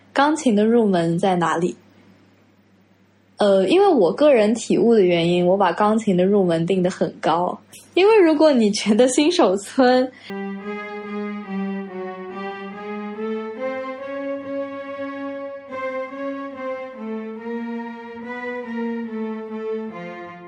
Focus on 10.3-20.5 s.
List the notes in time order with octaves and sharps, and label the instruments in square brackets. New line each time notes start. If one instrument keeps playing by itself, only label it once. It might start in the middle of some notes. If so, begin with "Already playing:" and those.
Already playing: [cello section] G3 G4
G#3 G#4
G#3 G#4
G3 G4
F#3 F#4
G3 G4
G#3 G#4
A3 A4
C4 C5
C#4 C#5
C#4 C#5
C4 C5
C#4 C#5
C4 C5
A3 A4
A#3 A#4
B3 B4
A#3 A#4
A3 A4
A3 A4
F3 F4